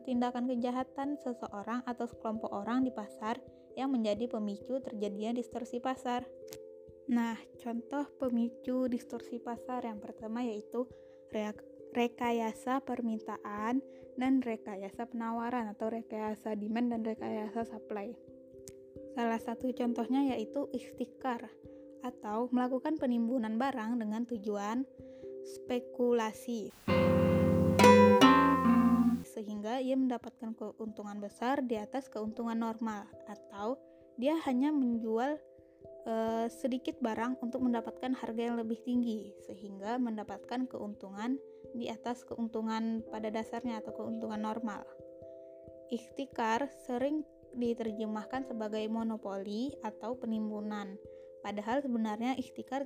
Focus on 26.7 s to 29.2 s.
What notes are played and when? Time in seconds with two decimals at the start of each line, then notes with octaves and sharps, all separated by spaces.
26.88 E2 G2 F#3 C5
27.79 G3 G#3 B4
28.21 F2 C4 C#4 D#5 A5
28.65 A#3 B3